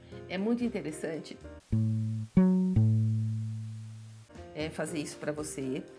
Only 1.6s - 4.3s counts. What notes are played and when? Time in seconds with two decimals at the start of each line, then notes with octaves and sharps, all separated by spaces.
1.72 A2
2.37 F#3
2.76 A2